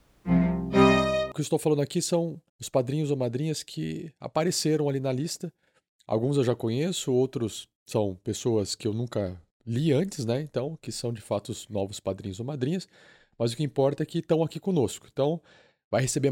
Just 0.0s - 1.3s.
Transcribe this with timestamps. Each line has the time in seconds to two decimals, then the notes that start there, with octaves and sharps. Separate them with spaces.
0.26 C2 C3 F3
0.74 C2 C3 G3 D#5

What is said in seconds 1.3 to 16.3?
que eu estou falando aqui são os padrinhos ou madrinhas que apareceram ali na lista. Alguns eu já conheço, outros são pessoas que eu nunca li antes, né? Então, que são de fato os novos padrinhos ou madrinhas. Mas o que importa é que estão aqui conosco. Então, vai receber